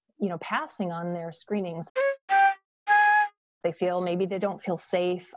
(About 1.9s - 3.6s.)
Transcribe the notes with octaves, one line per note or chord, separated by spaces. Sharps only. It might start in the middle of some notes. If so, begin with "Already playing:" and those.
C5
C#5
G5
G#5